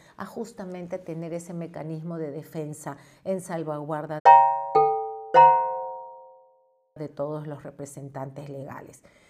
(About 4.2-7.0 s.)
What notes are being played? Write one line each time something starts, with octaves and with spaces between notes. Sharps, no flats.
C#5 E5 G5 A#5 C6
A4 G5
C5 E5 F#5 A#5 C6